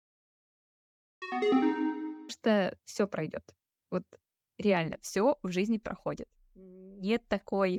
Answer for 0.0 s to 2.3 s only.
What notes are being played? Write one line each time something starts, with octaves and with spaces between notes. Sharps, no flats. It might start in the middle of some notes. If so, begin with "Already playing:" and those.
F#4
B3
G#4
C4
D#4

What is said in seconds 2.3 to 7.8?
что все пройдет. Вот реально все в жизни проходит. Нет такой